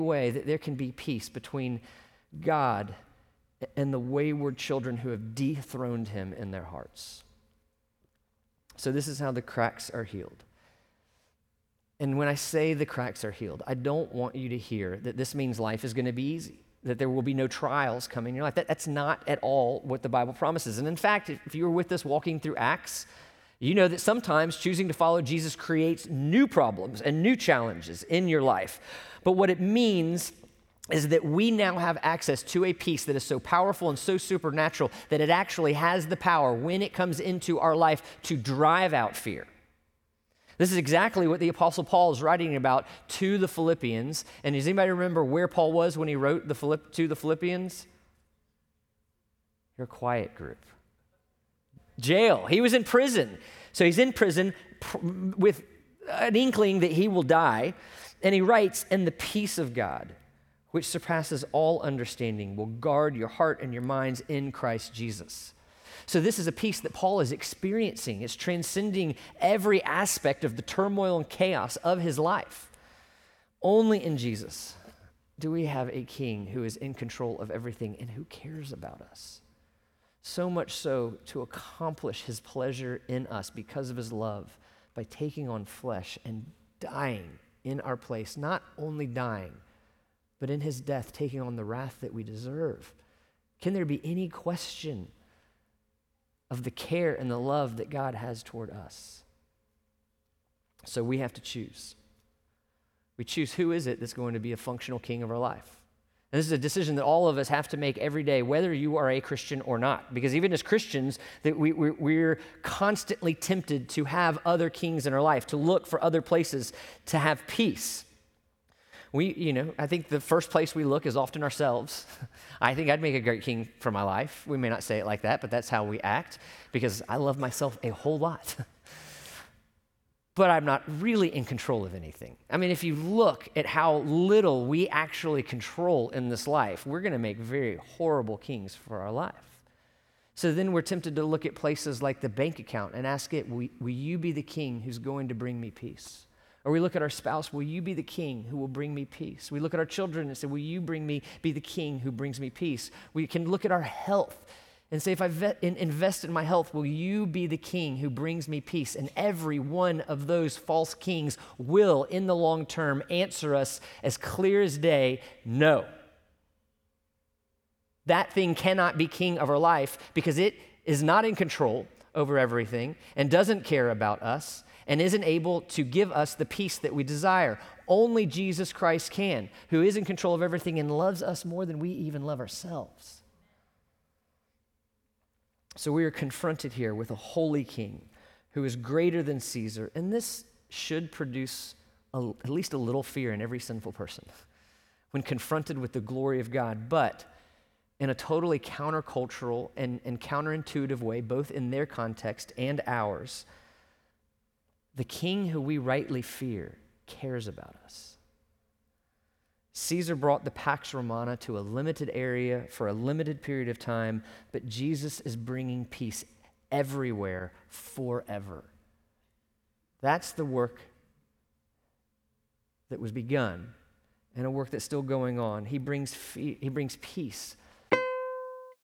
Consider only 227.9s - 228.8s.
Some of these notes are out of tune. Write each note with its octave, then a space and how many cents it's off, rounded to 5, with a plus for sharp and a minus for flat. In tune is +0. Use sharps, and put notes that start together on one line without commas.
C5 -35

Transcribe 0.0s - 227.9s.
way that there can be peace between God and the wayward children who have dethroned him in their hearts. So, this is how the cracks are healed. And when I say the cracks are healed, I don't want you to hear that this means life is going to be easy, that there will be no trials coming in your life. That, that's not at all what the Bible promises. And in fact, if you were with us walking through Acts, you know that sometimes choosing to follow Jesus creates new problems and new challenges in your life. But what it means is that we now have access to a peace that is so powerful and so supernatural that it actually has the power when it comes into our life to drive out fear. This is exactly what the Apostle Paul is writing about to the Philippians. And does anybody remember where Paul was when he wrote the Philipp- to the Philippians? Your quiet group. Jail. He was in prison. So he's in prison pr- with an inkling that he will die. And he writes, And the peace of God, which surpasses all understanding, will guard your heart and your minds in Christ Jesus. So, this is a peace that Paul is experiencing. It's transcending every aspect of the turmoil and chaos of his life. Only in Jesus do we have a king who is in control of everything and who cares about us. So much so to accomplish his pleasure in us because of his love by taking on flesh and dying in our place, not only dying, but in his death taking on the wrath that we deserve. Can there be any question of the care and the love that God has toward us. So we have to choose. We choose who is it that's going to be a functional king of our life. And this is a decision that all of us have to make every day, whether you are a Christian or not. Because even as Christians, that we, we, we're constantly tempted to have other kings in our life, to look for other places to have peace. We, you know, I think the first place we look is often ourselves. I think I'd make a great king for my life. We may not say it like that, but that's how we act because I love myself a whole lot. but I'm not really in control of anything. I mean, if you look at how little we actually control in this life, we're going to make very horrible kings for our life. So then we're tempted to look at places like the bank account and ask it, will, will you be the king who's going to bring me peace? Or we look at our spouse, will you be the king who will bring me peace? We look at our children and say, will you bring me, be the king who brings me peace? We can look at our health and say, if I vet, in, invest in my health, will you be the king who brings me peace? And every one of those false kings will, in the long term, answer us as clear as day no. That thing cannot be king of our life because it is not in control over everything and doesn't care about us and isn't able to give us the peace that we desire. Only Jesus Christ can, who is in control of everything and loves us more than we even love ourselves. So we are confronted here with a holy king who is greater than Caesar, and this should produce a, at least a little fear in every sinful person when confronted with the glory of God, but in a totally countercultural and, and counterintuitive way, both in their context and ours. The king who we rightly fear cares about us. Caesar brought the Pax Romana to a limited area for a limited period of time, but Jesus is bringing peace everywhere forever. That's the work that was begun and a work that's still going on. He brings, fe- he brings peace